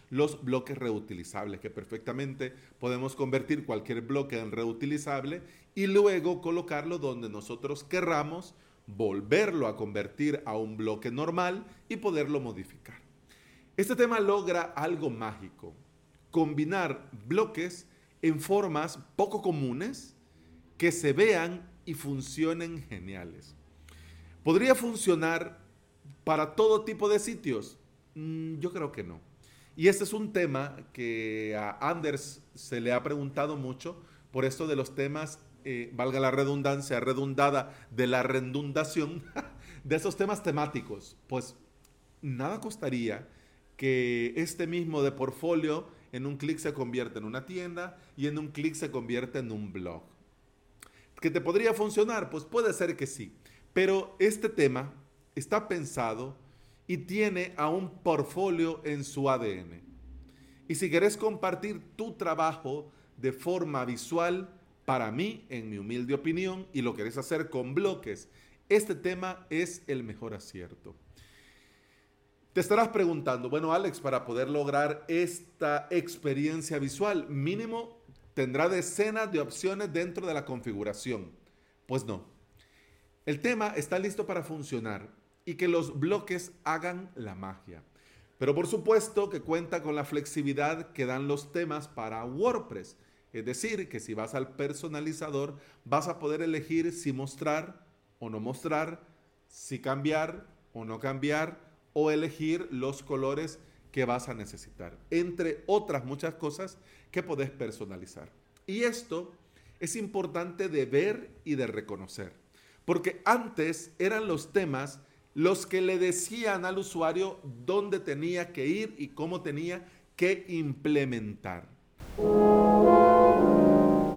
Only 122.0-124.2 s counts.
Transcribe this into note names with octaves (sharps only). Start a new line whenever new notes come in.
G2 E3 F3 G#3 G#4
G#2 G#3 A3 F4 F#4 B4
D#3 F3 F#3 G#3 D4